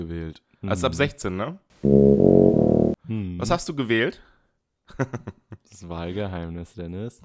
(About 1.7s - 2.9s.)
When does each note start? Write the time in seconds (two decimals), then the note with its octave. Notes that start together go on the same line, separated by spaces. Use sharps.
1.83 C#2
2.17 F#1
2.51 D#1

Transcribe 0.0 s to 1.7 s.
gewählt. Also ab Hm. 16, ne?